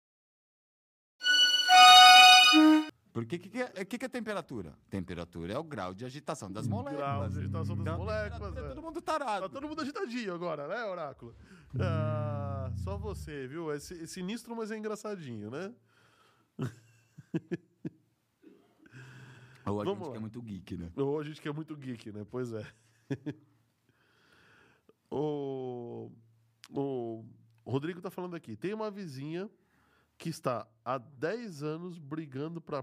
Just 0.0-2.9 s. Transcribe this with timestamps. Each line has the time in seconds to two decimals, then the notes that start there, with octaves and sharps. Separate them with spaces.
1.26 F#6
1.69 F#5 D#6 F#6
2.53 D#4